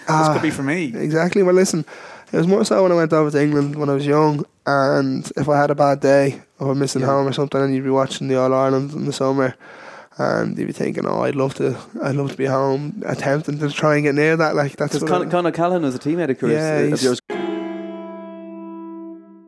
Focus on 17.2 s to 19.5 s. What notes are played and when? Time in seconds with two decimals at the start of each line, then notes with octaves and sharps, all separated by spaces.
17.30 G3 E4 F4 G#4